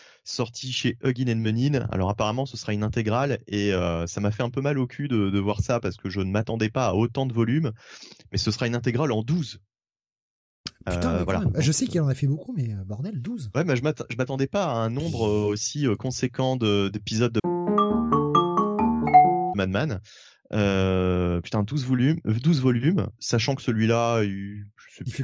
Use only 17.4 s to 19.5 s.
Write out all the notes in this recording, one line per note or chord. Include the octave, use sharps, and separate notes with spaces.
F3
G#3
D6
D#2
D3 C#6
F3 D6
G#3 C#6
D#2 A5
D3
G5
F#5
F3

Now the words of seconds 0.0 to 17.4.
sorti chez Huggin Menin. Alors apparemment, ce sera une intégrale et euh, ça m'a fait un peu mal au cul de, de voir ça parce que je ne m'attendais pas à autant de volumes, mais ce sera une intégrale en 12. Putain, Euh, voilà. je sais qu'il en a fait beaucoup, mais bordel, 12. Ouais, mais je m'att- je m'attendais pas à un nombre aussi conséquent de- d'épisodes de